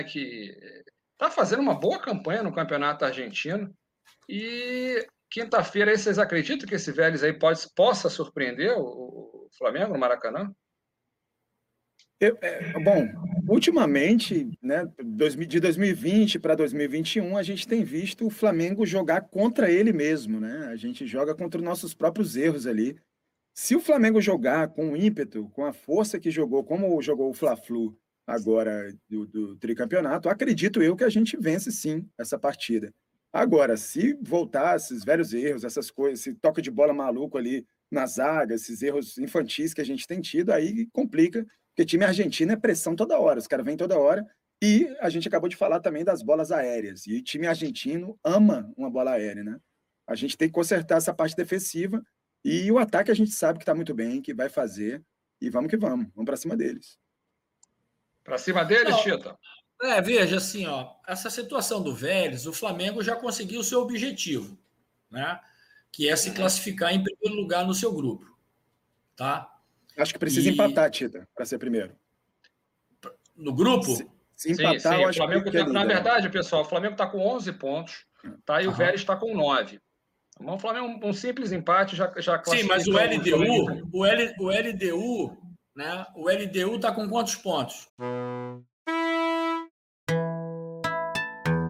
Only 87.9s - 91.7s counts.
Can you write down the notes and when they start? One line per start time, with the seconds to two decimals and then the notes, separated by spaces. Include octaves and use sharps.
88.01 B2
88.88 E4
90.08 E3
90.84 E4
91.15 A5
91.45 E2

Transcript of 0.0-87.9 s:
Que tá fazendo uma boa campanha no Campeonato Argentino. E quinta-feira vocês acreditam que esse Vélez aí pode, possa surpreender o, o Flamengo no Maracanã? Eu, é, bom, ultimamente, né, de 2020 para 2021, a gente tem visto o Flamengo jogar contra ele mesmo, né? A gente joga contra os nossos próprios erros ali. Se o Flamengo jogar com o ímpeto, com a força que jogou, como jogou o Fla-Flu agora do, do tricampeonato, acredito eu que a gente vence sim essa partida. Agora, se voltar esses velhos erros, essas coisas, esse toque de bola maluco ali na zaga, esses erros infantis que a gente tem tido, aí complica, porque time argentino é pressão toda hora, os caras vêm toda hora. E a gente acabou de falar também das bolas aéreas. E time argentino ama uma bola aérea, né? A gente tem que consertar essa parte defensiva e o ataque a gente sabe que está muito bem, que vai fazer. E vamos que vamos, vamos para cima deles. Para cima deles, Tita? É, veja assim, ó, essa situação do Vélez, o Flamengo já conseguiu o seu objetivo, né? Que é se classificar em primeiro lugar no seu grupo, tá? Acho que precisa e... empatar, Tita, para ser primeiro. No grupo? Se, se empatar, sim, sim. eu acho o Flamengo que, tá, Na verdade, pessoal, o Flamengo está com 11 pontos, tá? E o Vélez está com 9. Vamos falar um, um simples empate já já Sim, mas o LDU, o, L, o LDU, né? O LDU está com quantos pontos?